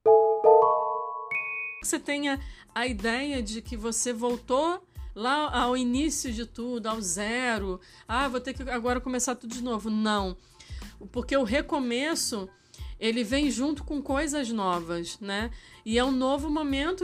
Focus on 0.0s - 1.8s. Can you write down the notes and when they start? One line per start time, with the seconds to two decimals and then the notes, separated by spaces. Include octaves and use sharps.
0.06 A4 E5 G#5
0.44 A4 A#4 D#5 F5 A5
0.62 B5 C#6
1.31 C#7 D#7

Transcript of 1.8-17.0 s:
que você tenha a ideia de que você voltou lá ao início de tudo, ao zero. Ah, vou ter que agora começar tudo de novo. Não. Porque o recomeço ele vem junto com coisas novas, né? E é um novo momento